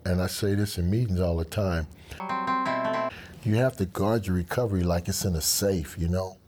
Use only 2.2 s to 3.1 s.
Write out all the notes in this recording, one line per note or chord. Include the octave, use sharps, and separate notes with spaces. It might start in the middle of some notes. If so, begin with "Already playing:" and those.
Already playing: F#3 G3
C4
C4
B2 C4 E4
A3
C4 E4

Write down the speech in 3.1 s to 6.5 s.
You have to guard your recovery like it's in a safe, you know.